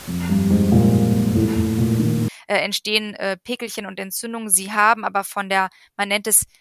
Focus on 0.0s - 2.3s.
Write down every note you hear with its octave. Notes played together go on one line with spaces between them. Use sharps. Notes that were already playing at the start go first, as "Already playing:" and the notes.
F2
G2
G#2
A#2
A2
A2
A#2
D#3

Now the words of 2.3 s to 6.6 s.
äh, entstehen äh, Pickelchen und Entzündungen. Sie haben aber von der, man nennt es